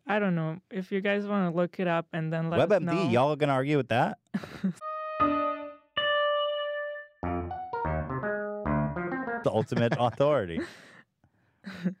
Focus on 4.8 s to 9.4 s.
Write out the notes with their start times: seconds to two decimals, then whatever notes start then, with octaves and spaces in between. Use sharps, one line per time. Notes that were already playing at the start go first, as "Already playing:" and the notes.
4.82 D#5
5.20 D4 D#6
5.97 D5
7.23 F2
7.51 F#5
7.73 A#4
7.85 D#2
8.10 C3
8.23 G#3
8.66 D2
8.96 F3
9.12 C4
9.27 A#3